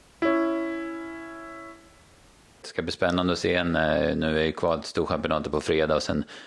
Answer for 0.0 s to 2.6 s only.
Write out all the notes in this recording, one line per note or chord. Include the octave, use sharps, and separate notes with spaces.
C#4 E4